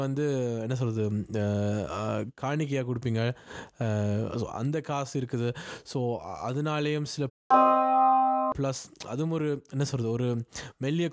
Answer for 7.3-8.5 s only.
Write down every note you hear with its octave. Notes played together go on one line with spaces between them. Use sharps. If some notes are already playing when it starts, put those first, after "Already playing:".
C4 D#5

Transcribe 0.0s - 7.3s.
வந்து என்ன சொல்கிறது காணிக்கையாக கொடுப்பீங்க. அந்த காசு இருக்குது. ஸோ அதனாலேயும் சில